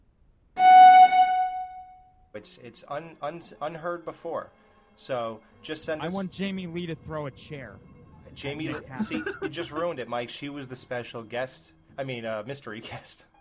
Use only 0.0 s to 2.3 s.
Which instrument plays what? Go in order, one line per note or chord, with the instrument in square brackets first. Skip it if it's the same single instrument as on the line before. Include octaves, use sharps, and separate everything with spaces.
[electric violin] F#5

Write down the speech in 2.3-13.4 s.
It's it's un, un, unheard before. So just send I us. want Jamie Lee to throw a chair. Jamie. See, you just ruined it, Mike. She was the special guest. I mean, uh, mystery guest.